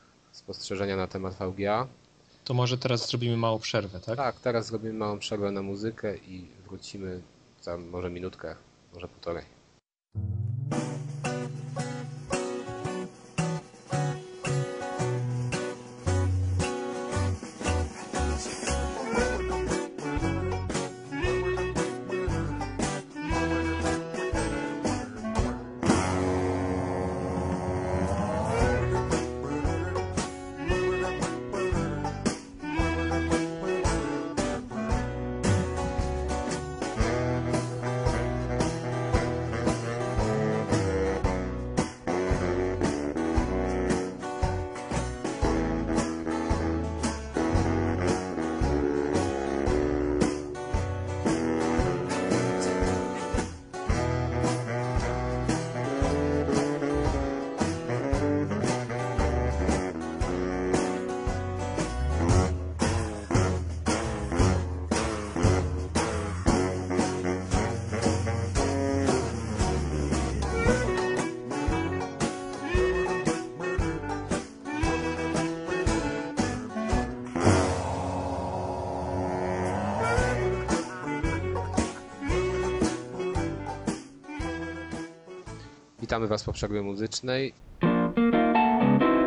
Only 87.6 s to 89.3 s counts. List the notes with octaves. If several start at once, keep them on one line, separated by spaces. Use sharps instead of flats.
F3 A#3 D4
A#3
A#3 D#4 F4
A3 A#3 F#5 A5
C#3 G#3 B3 D4
C4 D#4 E4 F#4 B4 C5